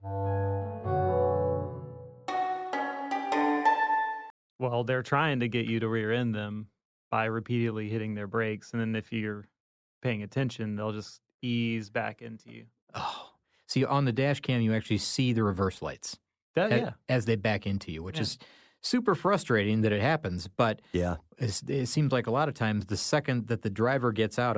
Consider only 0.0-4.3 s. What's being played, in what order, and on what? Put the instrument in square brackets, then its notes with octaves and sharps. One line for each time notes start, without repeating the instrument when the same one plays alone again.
[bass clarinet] G2
[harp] G#3 G#5
A3
[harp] F#2 B2 D3 [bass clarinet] F#4
[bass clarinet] E3
[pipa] F#4
C#4
G4
D3
A5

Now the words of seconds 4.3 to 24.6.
Well, they're trying to get you to rear end them by repeatedly hitting their brakes, and then if you're paying attention, they'll just ease back into you. Oh, see on the dash cam, you actually see the reverse lights That, a- yeah. as they back into you, which Yeah. is super frustrating that it happens. But Yeah. it's, it seems like a lot of times the second that the driver gets out